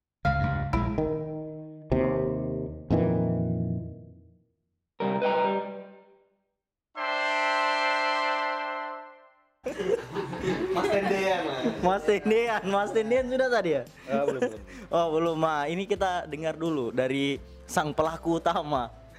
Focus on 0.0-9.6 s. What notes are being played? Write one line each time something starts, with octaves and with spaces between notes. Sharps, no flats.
C#2 C#3 F5
C#2 G2
A#1 D#3 G#3 E4
D#3
D#2 C3
F2 A#2 D#3 E3
C2 G#2 G3 A#4
B4 D#5 G5 A#5
G3
D4 C5 E5 G5 C6